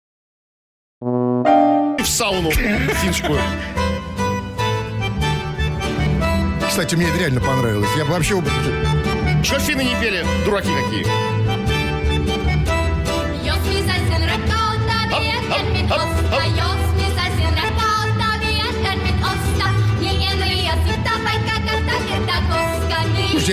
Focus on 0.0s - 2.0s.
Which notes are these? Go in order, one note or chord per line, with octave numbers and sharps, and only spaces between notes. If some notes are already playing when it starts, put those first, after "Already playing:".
B2
D4 D#5 F5 G5